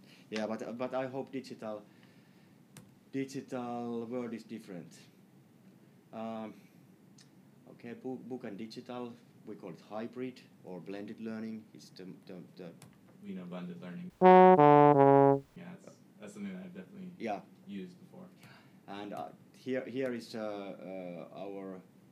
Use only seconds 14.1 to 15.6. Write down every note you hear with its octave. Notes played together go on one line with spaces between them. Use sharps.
F#3
D3
C#3